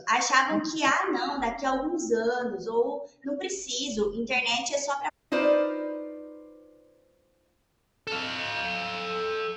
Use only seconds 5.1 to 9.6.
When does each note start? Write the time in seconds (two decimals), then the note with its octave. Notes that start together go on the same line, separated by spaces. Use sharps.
5.32 D#4 F4 B4 C5 D5
8.07 A4 F5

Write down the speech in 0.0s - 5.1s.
Achavam que, ah, não, daqui a alguns anos, ou não preciso, internet é só para